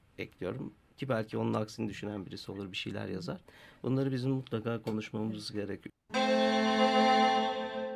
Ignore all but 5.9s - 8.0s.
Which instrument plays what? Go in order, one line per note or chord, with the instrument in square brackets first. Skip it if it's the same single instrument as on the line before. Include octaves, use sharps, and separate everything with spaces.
[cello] A3 [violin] C4 [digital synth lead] C5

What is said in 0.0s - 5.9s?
ekliyorum. Ki belki onun aksini düşünen birisi olur bir şeyler yazar. Bunları bizim mutlaka konuşmamız gerek.